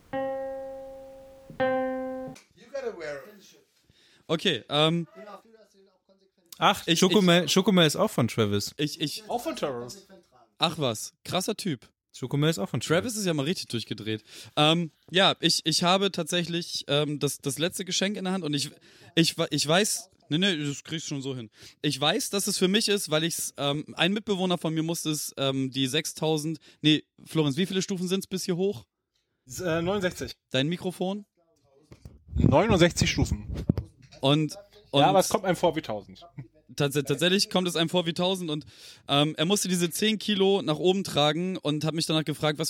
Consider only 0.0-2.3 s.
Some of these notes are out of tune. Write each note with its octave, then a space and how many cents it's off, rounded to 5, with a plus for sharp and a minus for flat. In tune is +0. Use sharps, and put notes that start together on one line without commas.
C4 +40
C4 -15